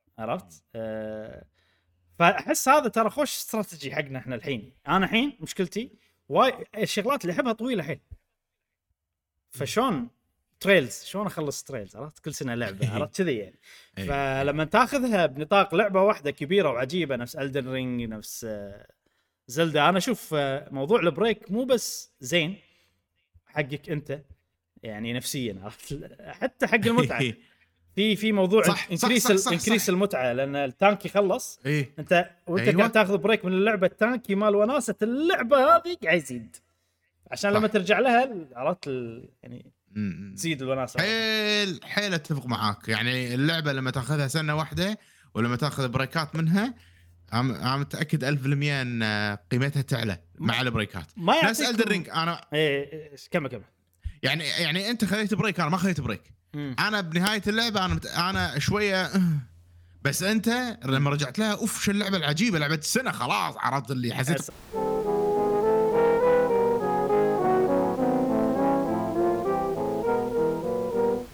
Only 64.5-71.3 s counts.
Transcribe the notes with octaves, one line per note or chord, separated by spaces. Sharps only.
D#3 G3 C4 A4
E3 G3 B3 G#4
C3 D#3 G#3 B3
E3 A3 C4 A4
E3 G#3 C4 A#4
E3 G#3 C4 B4
B2 G3 B3 A#4
C#3 F#3 B3 G#4
D#3 G#3 C4 G#4
C3 D#3 F#3 A#3 F#4
A2 F#3 B3 C#4
D#3 F#3 B3 C4
A2 E3 A3
E3 G3 B3 C#4
A2 F3 A3 C4 E4
A2 F3 A#3 F4
E3 G3 C4 G4
A2 E3 A3 C4 G#4
B2 G#3 B3 A#4
E3 G#3 B3 A#4
A#2 F#3 A#3 B4
A#2 G3 B3 A#4